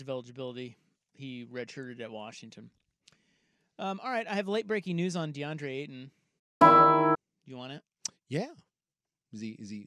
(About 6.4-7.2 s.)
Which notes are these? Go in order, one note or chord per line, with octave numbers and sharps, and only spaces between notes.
D#3 E4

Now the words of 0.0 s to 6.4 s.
of eligibility. He redshirted at Washington. Um, all right, I have late breaking news on DeAndre Ayton.